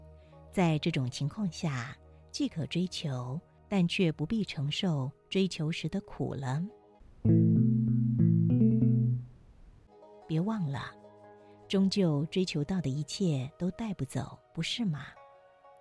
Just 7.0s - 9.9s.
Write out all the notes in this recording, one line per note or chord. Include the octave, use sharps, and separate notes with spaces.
A2 E3 A3
B2
B2
A2 E3
B2 B3
A3
A3
B2 A3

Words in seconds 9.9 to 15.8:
别忘了，终究追求到的一切都带不走，不是吗？